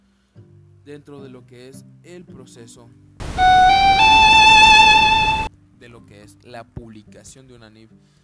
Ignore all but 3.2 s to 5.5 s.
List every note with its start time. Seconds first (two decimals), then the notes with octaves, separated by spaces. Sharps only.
3.39 F#5
3.69 G5
3.99 A5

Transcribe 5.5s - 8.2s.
de lo que es la publicación de una NIF.